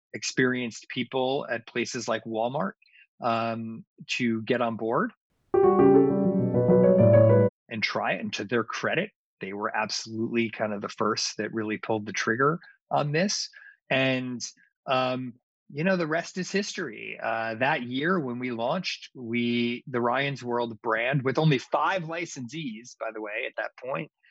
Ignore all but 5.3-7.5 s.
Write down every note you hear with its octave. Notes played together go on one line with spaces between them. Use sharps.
G4
G3 F#4
C#3 G4
C#3 A4
G3
F#3
B2
B2 B4
F#3 B4
G3 C#5
A2 D5
A2 C#5
G3 B4